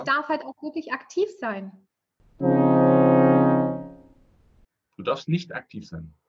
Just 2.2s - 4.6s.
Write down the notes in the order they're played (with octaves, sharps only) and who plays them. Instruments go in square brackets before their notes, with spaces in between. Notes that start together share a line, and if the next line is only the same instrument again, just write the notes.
[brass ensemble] C#3 F3 C4 C#4 D#4